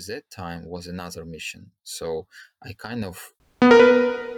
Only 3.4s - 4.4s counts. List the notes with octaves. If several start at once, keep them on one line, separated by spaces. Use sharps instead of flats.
B3
A#4
B4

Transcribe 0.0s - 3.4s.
at that time was another mission. So I kind of